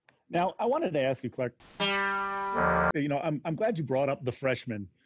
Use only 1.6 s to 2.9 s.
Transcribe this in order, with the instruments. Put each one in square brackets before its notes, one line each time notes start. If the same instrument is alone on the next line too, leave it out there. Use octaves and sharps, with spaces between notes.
[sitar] G3
[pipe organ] D#2 D3 F3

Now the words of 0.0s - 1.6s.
Now, I wanted to ask you, Clark.